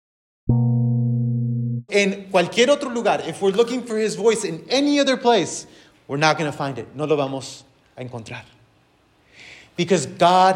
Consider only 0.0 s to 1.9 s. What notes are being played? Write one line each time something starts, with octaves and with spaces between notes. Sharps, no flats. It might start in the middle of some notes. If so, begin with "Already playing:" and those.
B2 A#3